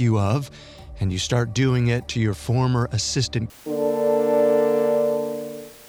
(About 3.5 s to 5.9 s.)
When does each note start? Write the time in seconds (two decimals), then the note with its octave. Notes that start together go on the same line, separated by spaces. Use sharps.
3.67 D3 A#3 D4 A4